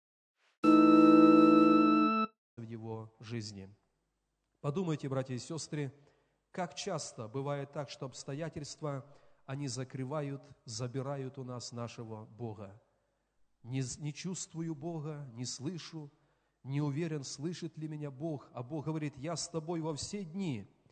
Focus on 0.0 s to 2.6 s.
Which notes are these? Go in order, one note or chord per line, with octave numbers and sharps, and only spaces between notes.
E3 A3 D#4 E6